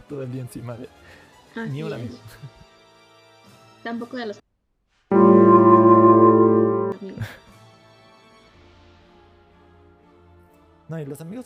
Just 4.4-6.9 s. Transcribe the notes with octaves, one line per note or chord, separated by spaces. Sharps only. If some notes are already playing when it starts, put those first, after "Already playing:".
A2 G3 F4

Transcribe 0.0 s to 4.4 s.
todo el día encima de ni un amigo. Tampoco de los